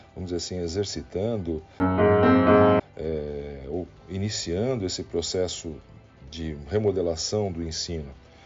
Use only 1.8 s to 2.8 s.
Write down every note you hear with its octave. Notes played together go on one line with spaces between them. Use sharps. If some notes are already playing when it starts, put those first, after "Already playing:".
Already playing: F#2
G#2
C4
G#2